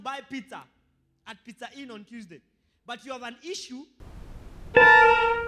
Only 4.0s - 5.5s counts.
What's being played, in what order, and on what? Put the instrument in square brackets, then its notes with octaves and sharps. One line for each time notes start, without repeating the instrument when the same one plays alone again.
[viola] A#4 [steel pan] B4 [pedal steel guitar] A5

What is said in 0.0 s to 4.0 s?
buy pizza at Pizza Inn on Tuesday. But you have an issue